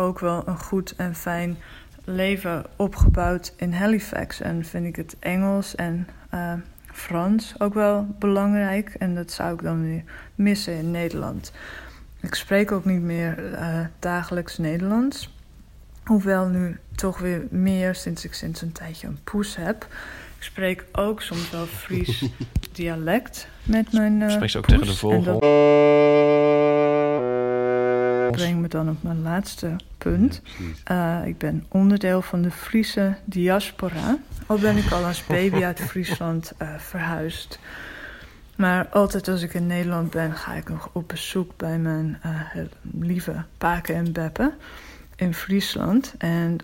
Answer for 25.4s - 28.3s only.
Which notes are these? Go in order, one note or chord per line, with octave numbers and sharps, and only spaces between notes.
D3
B2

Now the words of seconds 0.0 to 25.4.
ook wel een goed en fijn leven opgebouwd in Halifax. En vind ik het Engels en uh, Frans ook wel belangrijk. En dat zou ik dan weer missen in Nederland. Ik spreek ook niet meer uh, dagelijks Nederlands. Hoewel nu toch weer meer sinds ik sinds een tijdje een poes heb. Ik spreek ook soms wel Fries dialect met mijn uh, Spreek ze ook poes. tegen de vogels? En dat